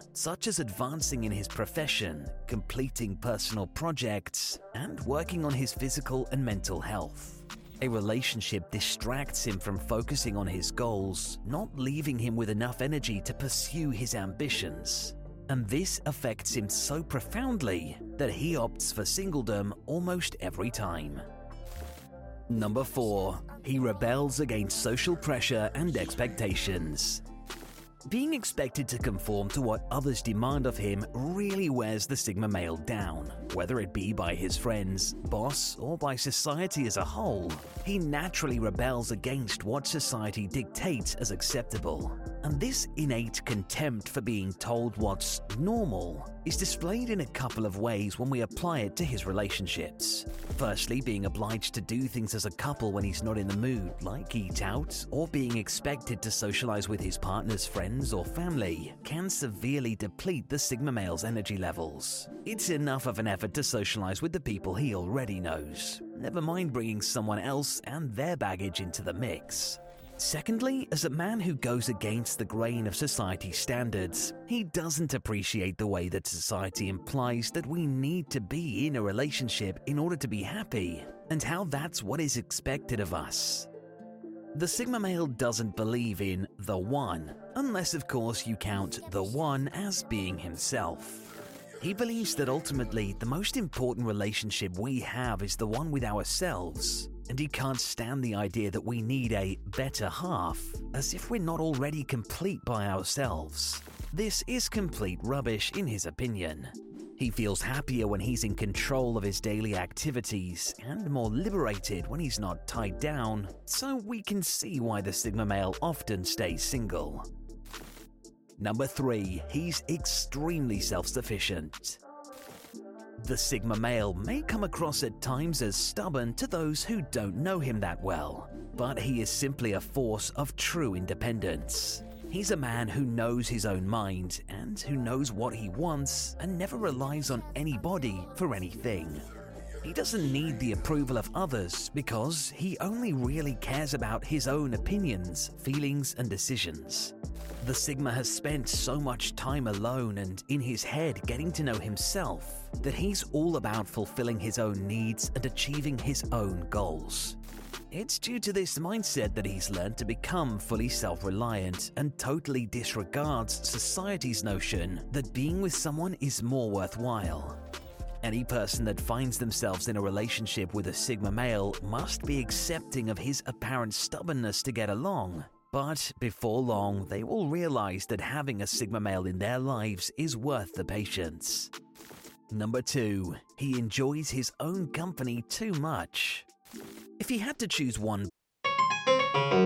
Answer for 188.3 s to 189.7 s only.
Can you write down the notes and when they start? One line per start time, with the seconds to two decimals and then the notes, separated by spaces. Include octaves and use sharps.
188.65 C#5
188.79 C6
188.90 G#5
189.07 C4
189.19 C#5
189.34 C#3
189.51 F#2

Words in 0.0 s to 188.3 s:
such as advancing in his profession, completing personal projects, and working on his physical and mental health. A relationship distracts him from focusing on his goals, not leaving him with enough energy to pursue his ambitions. And this affects him so profoundly that he opts for singledom almost every time. Number 4. He rebels against social pressure and expectations. Being expected to conform to what others demand of him really wears the Sigma male down, whether it be by his friends, boss, or by society as a whole. He naturally rebels against what society dictates as acceptable. And this innate contempt for being told what's normal is displayed in a couple of ways when we apply it to his relationships. Firstly, being obliged to do things as a couple when he's not in the mood, like eat out, or being expected to socialize with his partner's friends or family, can severely deplete the Sigma male's energy levels. It's enough of an effort to socialize with the people he already knows, never mind bringing someone else and their baggage into the mix. Secondly, as a man who goes against the grain of society standards, he doesn't appreciate the way that society implies that we need to be in a relationship in order to be happy, and how that's what is expected of us. The Sigma male doesn't believe in the one, unless of course you count the one as being himself. He believes that ultimately the most important relationship we have is the one with ourselves, and he can't stand the idea that we need a better half, as if we're not already complete by ourselves. This is complete rubbish in his opinion. He feels happier when he's in control of his daily activities and more liberated when he's not tied down, so we can see why the Sigma male often stays single. Number 3. He's extremely self sufficient. The Sigma male may come across at times as stubborn to those who don't know him that well, but he is simply a force of true independence. He's a man who knows his own mind and who knows what he wants and never relies on anybody for anything. He doesn't need the approval of others because he only really cares about his own opinions, feelings, and decisions. The Sigma has spent so much time alone and in his head getting to know himself that he's all about fulfilling his own needs and achieving his own goals. It's due to this mindset that he's learned to become fully self reliant and totally disregards society's notion that being with someone is more worthwhile. Any person that finds themselves in a relationship with a Sigma male must be accepting of his apparent stubbornness to get along. But before long, they will realize that having a Sigma male in their lives is worth the patience. Number 2. He enjoys his own company too much. If he had to choose one